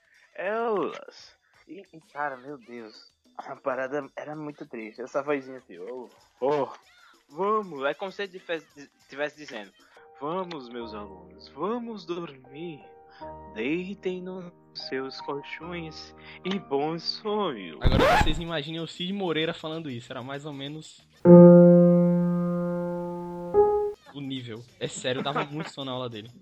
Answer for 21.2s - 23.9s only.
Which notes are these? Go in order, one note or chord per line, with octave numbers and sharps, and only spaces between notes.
F3
G#4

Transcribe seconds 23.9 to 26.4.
o nível. É sério, dava muito sono na aula dele.